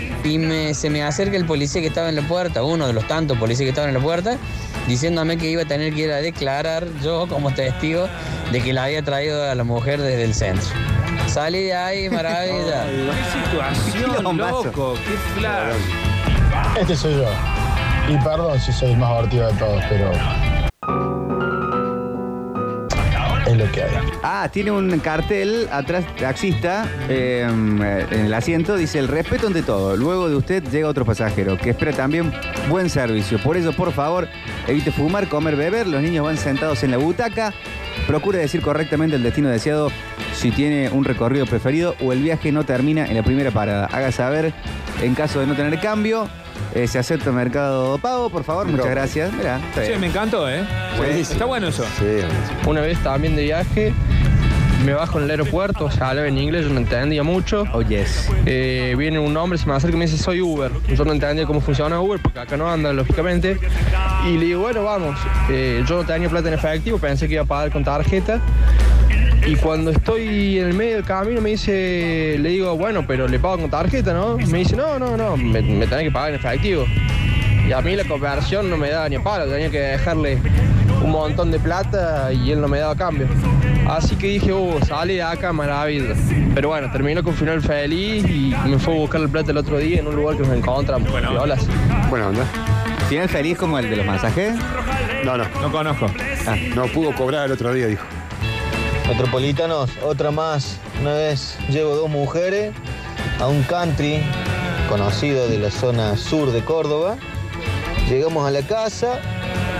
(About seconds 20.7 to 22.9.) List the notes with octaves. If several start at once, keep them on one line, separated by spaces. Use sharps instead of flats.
D#6
D#2 C#3 F#3 B3 D6
D#2 C#3 F#3 B3 D#6
F6
E6
D#6
B2 G3 B3 E6
B2 G3 B3
A2 F#3 B3 D#6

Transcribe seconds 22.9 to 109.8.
es lo que hay. Ah, tiene un cartel atrás, taxista, eh, en el asiento, dice el respeto ante todo. Luego de usted llega otro pasajero que espera también buen servicio. Por eso, por favor, evite fumar, comer, beber. Los niños van sentados en la butaca. Procure decir correctamente el destino deseado si tiene un recorrido preferido o el viaje no termina en la primera parada. Haga saber en caso de no tener cambio. eh, se acepta mercado pago, por favor. Muchas gracias. Mirá, está Che, bien. me encantó, ¿eh? Está bueno eso. Una vez también de viaje, me bajo en el aeropuerto, o sea, hablaba en inglés, yo no entendía mucho. Oh, yes. Eh, viene un hombre, se me acerca y me dice, soy Uber. Yo no entendía cómo funciona Uber, porque acá no anda, lógicamente. Y le digo, bueno, vamos. Eh, yo no tenía plata en efectivo, pensé que iba a pagar con tarjeta. Y cuando estoy en el medio del camino me dice, le digo, bueno, pero le pago con tarjeta, ¿no? Me dice, no, no, no, me, me tenés que pagar en efectivo. Y a mí la conversión no me daba ni a palo, tenía que dejarle un montón de plata y él no me daba cambio. Así que dije, uh, sale de acá, maravilla. Pero bueno, terminó con final feliz y me fue a buscar la plata el otro día en un lugar que nos encontramos. Bueno, Bueno, onda. ¿Final feliz como el de los masajes? No, no. No conozco. Ah. No pudo cobrar el otro día, dijo. Metropolitanos, otra más. Una vez llevo dos mujeres a un country conocido de la zona sur de Córdoba. Llegamos a la casa.